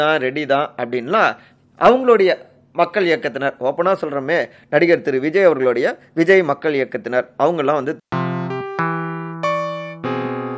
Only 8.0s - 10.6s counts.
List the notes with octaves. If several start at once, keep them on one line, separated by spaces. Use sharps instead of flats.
C3 F3
G4
E3
D5 C#6
B2 C4 G#4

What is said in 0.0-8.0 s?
தான் ரெடி தான் அப்படின்லாம் அவங்களுடைய மக்கள் இயக்கத்தினர். ஓப்பனாக சொல்கிறோமே நடிகர் திரு விஜய் அவர்களுடைய விஜய் மக்கள் இயக்கத்தினர். அவங்கெல்லாம் வந்து